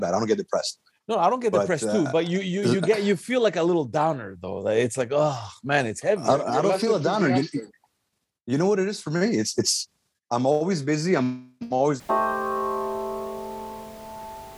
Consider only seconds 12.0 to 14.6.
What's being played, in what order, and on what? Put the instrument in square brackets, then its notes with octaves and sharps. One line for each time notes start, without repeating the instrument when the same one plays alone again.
[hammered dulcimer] A3 G4 C5 D#5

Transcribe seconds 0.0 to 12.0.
bad. I don't get depressed. No, I don't get But, depressed uh, too. But you you you get you feel like a little downer though. It's like oh man, it's heavy. I, I don't feel a downer. You, you know what it is for me? It's it's I'm always busy. I'm always